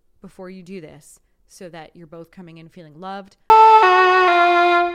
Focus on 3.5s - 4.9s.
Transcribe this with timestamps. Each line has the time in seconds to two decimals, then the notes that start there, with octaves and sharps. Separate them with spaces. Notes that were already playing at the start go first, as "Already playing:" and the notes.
Already playing: A4
3.82 F#4
4.28 F4